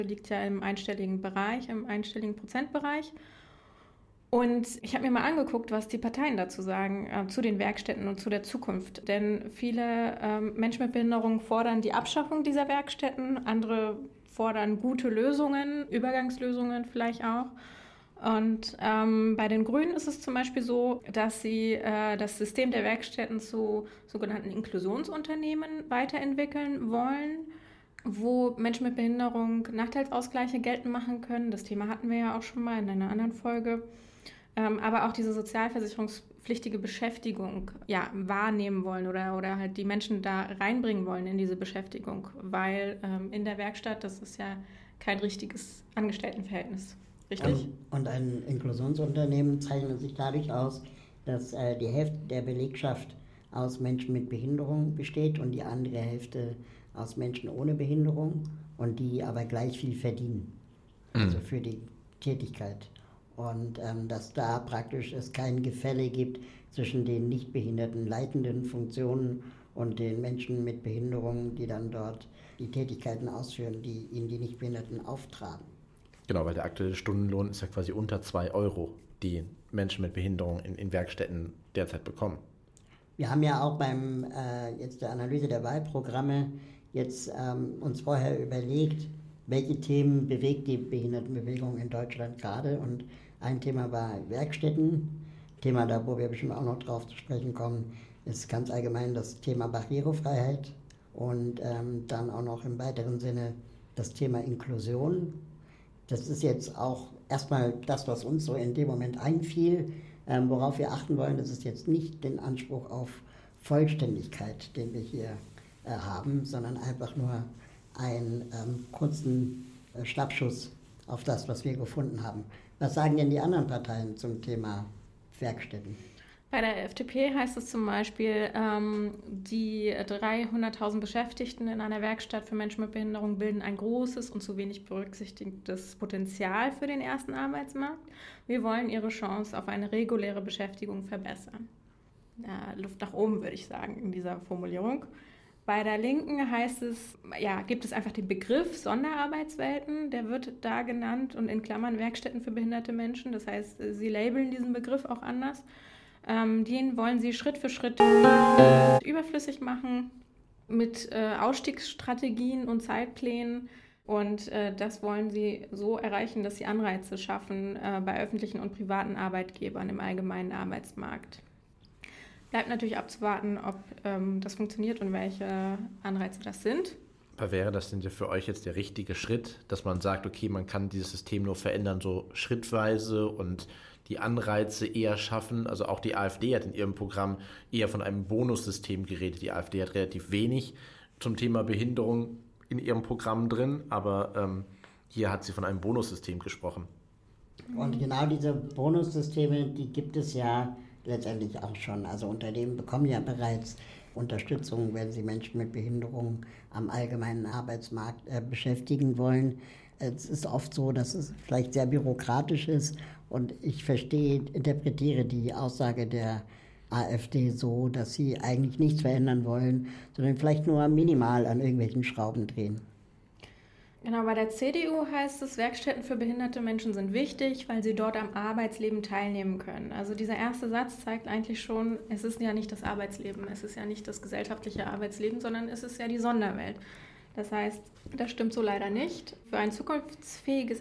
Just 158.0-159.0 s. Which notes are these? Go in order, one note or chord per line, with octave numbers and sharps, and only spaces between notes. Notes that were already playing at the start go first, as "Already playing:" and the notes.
Already playing: A#3 G#4 A#4
C4
C3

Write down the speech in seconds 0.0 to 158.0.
liegt ja im einstelligen Bereich, im einstelligen Prozentbereich. Und ich habe mir mal angeguckt, was die Parteien dazu sagen, äh, zu den Werkstätten und zu der Zukunft. Denn viele ähm, Menschen mit Behinderung fordern die Abschaffung dieser Werkstätten, andere fordern gute Lösungen, Übergangslösungen vielleicht auch. Und ähm, bei den Grünen ist es zum Beispiel so, dass sie äh, das System der Werkstätten zu sogenannten Inklusionsunternehmen weiterentwickeln wollen, wo Menschen mit Behinderung Nachteilsausgleiche geltend machen können. Das Thema hatten wir ja auch schon mal in einer anderen Folge. Ähm, aber auch diese sozialversicherungspflichtige Beschäftigung ja, wahrnehmen wollen oder, oder halt die Menschen da reinbringen wollen in diese Beschäftigung, weil ähm, in der Werkstatt, das ist ja kein richtiges Angestelltenverhältnis. Richtig? Ähm, und ein Inklusionsunternehmen zeichnet sich dadurch aus, dass äh, die Hälfte der Belegschaft aus Menschen mit Behinderung besteht und die andere Hälfte aus Menschen ohne Behinderung und die aber gleich viel verdienen. Also für die Tätigkeit. Und ähm, dass da praktisch es kein Gefälle gibt zwischen den nicht behinderten leitenden Funktionen und den Menschen mit Behinderungen, die dann dort die Tätigkeiten ausführen, die ihnen die Nichtbehinderten auftragen. Genau, weil der aktuelle Stundenlohn ist ja quasi unter 2 Euro, die Menschen mit Behinderung in, in Werkstätten derzeit bekommen. Wir haben ja auch beim äh, jetzt der Analyse der Wahlprogramme jetzt ähm, uns vorher überlegt, welche Themen bewegt die Behindertenbewegung in Deutschland gerade. Und ein Thema war Werkstätten. Thema, da wo wir bestimmt auch noch drauf zu sprechen kommen, ist ganz allgemein das Thema Barrierefreiheit und ähm, dann auch noch im weiteren Sinne das Thema Inklusion. Das ist jetzt auch erstmal das, was uns so in dem Moment einfiel. Ähm, worauf wir achten wollen, das ist jetzt nicht den Anspruch auf Vollständigkeit, den wir hier äh, haben, sondern einfach nur einen ähm, kurzen äh, Schnappschuss auf das, was wir gefunden haben. Was sagen denn die anderen Parteien zum Thema Werkstätten? Bei der FDP heißt es zum Beispiel, ähm, die 300.000 Beschäftigten in einer Werkstatt für Menschen mit Behinderung bilden ein großes und zu wenig berücksichtigtes Potenzial für den ersten Arbeitsmarkt. Wir wollen ihre Chance auf eine reguläre Beschäftigung verbessern. Ja, Luft nach oben, würde ich sagen, in dieser Formulierung. Bei der Linken heißt es, ja, gibt es einfach den Begriff Sonderarbeitswelten, der wird da genannt und in Klammern Werkstätten für behinderte Menschen. Das heißt, sie labeln diesen Begriff auch anders. Ähm, den wollen sie Schritt für Schritt